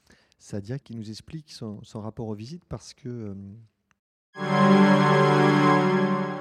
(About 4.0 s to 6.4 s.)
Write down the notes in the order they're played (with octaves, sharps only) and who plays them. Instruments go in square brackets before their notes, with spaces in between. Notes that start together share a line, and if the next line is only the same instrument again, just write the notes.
[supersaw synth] D3 F#3 G3 C6 G#6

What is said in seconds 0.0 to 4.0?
Sadia qui nous explique son, rapport aux visites parce que euh,